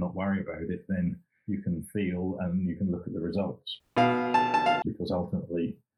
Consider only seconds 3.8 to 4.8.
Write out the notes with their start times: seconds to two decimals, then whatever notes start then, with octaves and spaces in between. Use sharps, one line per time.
3.97 B2 F5
4.34 A5
4.54 A5
4.66 F5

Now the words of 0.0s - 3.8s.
not worry about it, then you can feel and you can look at the results